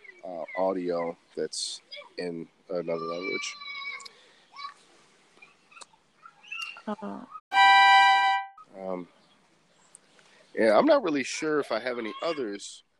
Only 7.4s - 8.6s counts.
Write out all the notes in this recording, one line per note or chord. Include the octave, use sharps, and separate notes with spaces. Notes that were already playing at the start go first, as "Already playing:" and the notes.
G5 B5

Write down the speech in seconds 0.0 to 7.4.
uh, audio that's in another language. Uh,